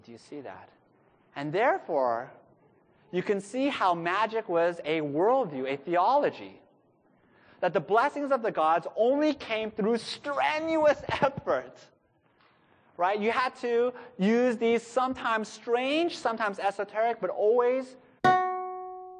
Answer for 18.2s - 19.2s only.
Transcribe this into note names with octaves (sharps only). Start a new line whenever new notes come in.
F#4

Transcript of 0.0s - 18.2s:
Do you see that? And therefore, you can see how magic was a worldview, a theology. That the blessings of the gods only came through strenuous effort right? You had to use these sometimes strange, sometimes esoteric, but always